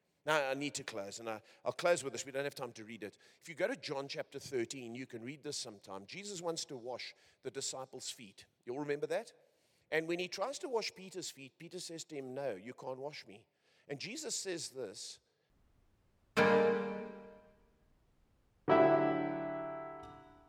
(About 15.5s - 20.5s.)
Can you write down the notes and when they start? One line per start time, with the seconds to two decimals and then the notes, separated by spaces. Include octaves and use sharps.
16.37 G3 G#3 A#3 G4 A4
18.68 D3 F#3 E4 G4 E5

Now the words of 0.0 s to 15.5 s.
Now, I need to close, and I, will close with this. We don't have time to read it. If you go to John chapter 13, you can read this sometime. Jesus wants to wash the disciples' feet. You'll remember that? And when he tries to wash Peter's feet, Peter says to him, No, you can't wash me. And Jesus says this